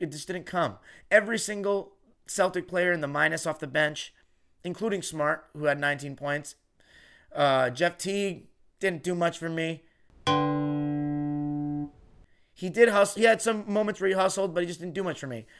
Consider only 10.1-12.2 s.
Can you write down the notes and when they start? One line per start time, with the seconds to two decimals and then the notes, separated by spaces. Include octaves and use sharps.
10.27 D3 B4 G5 C6